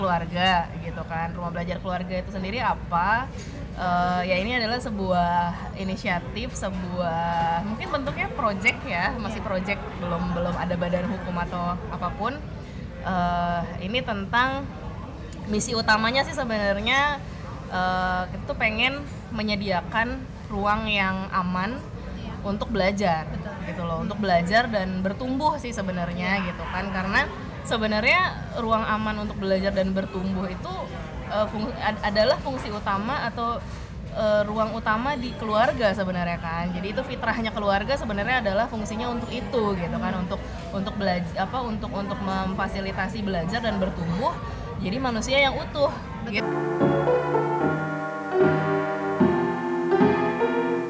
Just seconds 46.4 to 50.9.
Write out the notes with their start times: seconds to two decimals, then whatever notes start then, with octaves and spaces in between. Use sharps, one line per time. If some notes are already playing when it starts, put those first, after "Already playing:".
Already playing: D2 D3 F3
46.80 D2 D3 F3 C#5
47.07 B4
47.34 A4
47.60 G2 D#3
48.31 F#4
48.40 G2 D#3 G4
49.20 E2 C3 F3
49.91 G4
50.00 E2 C3 F3 G#4
50.40 A#4